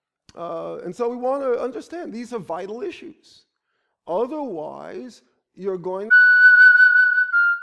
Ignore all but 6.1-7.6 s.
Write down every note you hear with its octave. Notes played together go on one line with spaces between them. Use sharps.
F#6
F6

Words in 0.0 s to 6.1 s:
Uh, and so we want to understand these are vital issues. Otherwise, you're going